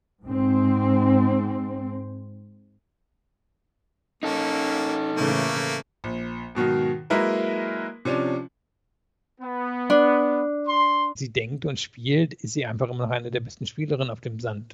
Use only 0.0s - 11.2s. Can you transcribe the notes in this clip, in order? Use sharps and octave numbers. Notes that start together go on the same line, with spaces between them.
G#2 C4
A#3 C#4 D#4 A4
A2 C#3 E3 A3 A#3
A#1
G#2 B2 D#3 F#3
F#3 G#3 A#3 E4 A#4 B4
C3 F3 C#4 D4
B3
D4
C6